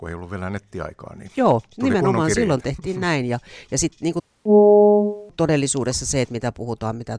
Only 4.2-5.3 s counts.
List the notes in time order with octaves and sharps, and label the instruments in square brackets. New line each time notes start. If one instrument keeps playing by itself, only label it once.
[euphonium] G#3